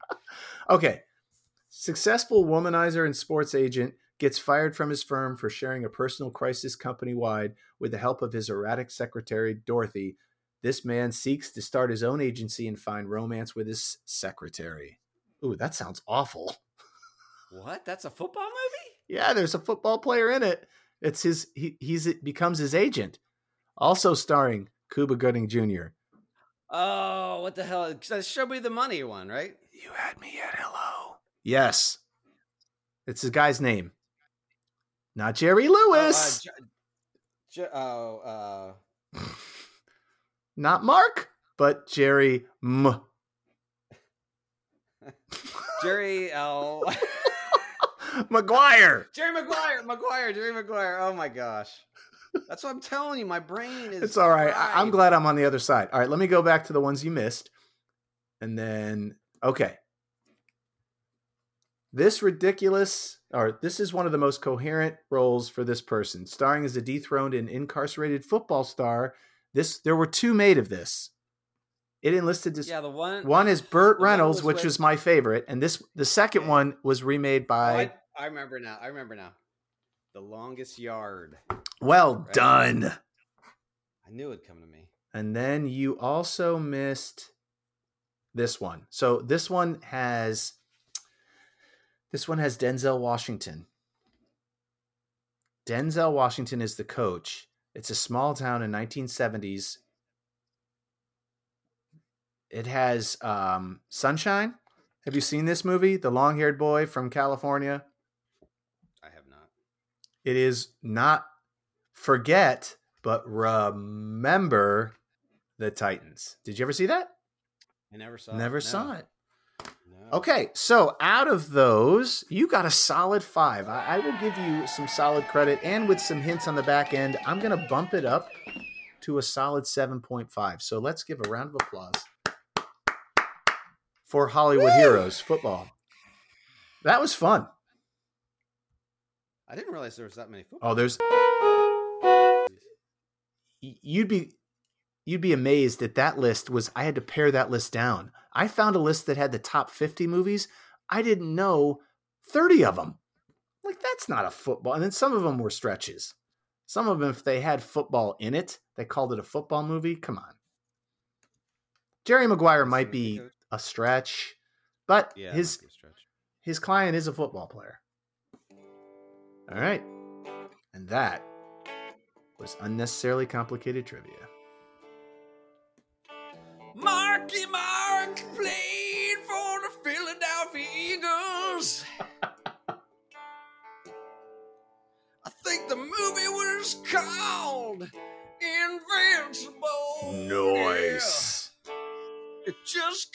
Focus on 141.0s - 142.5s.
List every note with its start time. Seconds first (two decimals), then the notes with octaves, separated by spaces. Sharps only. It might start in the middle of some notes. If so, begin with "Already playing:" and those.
Already playing: A#4
141.11 B4
141.42 G#4
142.04 F#4 B4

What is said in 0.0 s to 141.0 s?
okay. Successful womanizer and sports agent gets fired from his firm for sharing a personal crisis company wide with the help of his erratic secretary, Dorothy. This man seeks to start his own agency and find romance with his secretary. Ooh, that sounds awful. What? That's a football movie? Yeah, there's a football player in it. It's his he he's it becomes his agent. Also starring Cuba Gooding Jr. Oh, what the hell? Show me the money one, right? You had me at hello. Yes. It's the guy's name. Not Jerry Lewis. Oh, uh, J- J- oh, uh, Not Mark, but Jerry M. Jerry L. Maguire. Jerry Maguire, Maguire, Jerry Maguire. Oh my gosh, that's what I'm telling you. My brain is. It's all right. I, I'm glad I'm on the other side. All right, let me go back to the ones you missed. And then, okay. This ridiculous, or this is one of the most coherent roles for this person, starring as a dethroned and incarcerated football star. This there were two made of this. It enlisted this. Yeah, the one. One is Burt Reynolds, which with- was my favorite, and this the second Okay. one was remade by. I, I remember now. I remember now. The longest yard. well Right. done. I knew it'd come to me. And then you also missed this one. So this one has this one has Denzel Washington. Denzel Washington is the coach. It's a small town in 1970s. It has um, Sunshine. Have you seen this movie? The long haired boy from California. I have not. It is not forget, but remember the Titans. Did you ever see that? I never saw. Never it. No. saw it. No. Okay, so out of those, you got a solid five. I, I will give you some solid credit, and with some hints on the back end, I'm going to bump it up to a solid 7.5. So let's give a round of applause for Hollywood Heroes football. That was fun. I didn't realize there was that many football. Oh, there's-